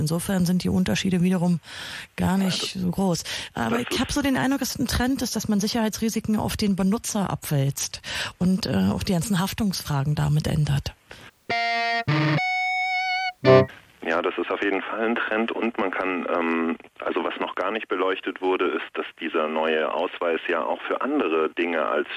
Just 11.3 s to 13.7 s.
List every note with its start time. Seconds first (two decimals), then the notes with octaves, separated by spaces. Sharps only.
11.50 A#4 F5
12.08 D3 D#4
12.38 F#5
13.45 G2 C3 D4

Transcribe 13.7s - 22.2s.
Ja, das ist auf jeden Fall ein Trend und man kann, ähm, also was noch gar nicht beleuchtet wurde, ist, dass dieser neue Ausweis ja auch für andere Dinge als